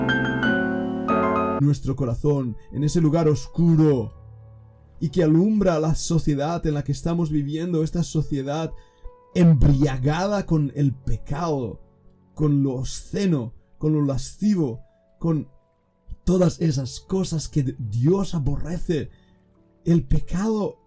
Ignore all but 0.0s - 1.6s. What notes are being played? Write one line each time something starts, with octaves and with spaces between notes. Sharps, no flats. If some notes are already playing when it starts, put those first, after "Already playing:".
Already playing: C2 B2 A3 C4
G6
G6
A2 F#3 C4 F#6
F#2 F#3 A3 C4 D#6
C6
D#6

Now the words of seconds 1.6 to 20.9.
nuestro corazón, en ese lugar oscuro, y que alumbra la sociedad en la que estamos viviendo, esta sociedad embriagada con el pecado, con lo obsceno, con lo lascivo, con todas esas cosas que Dios aborrece. El pecado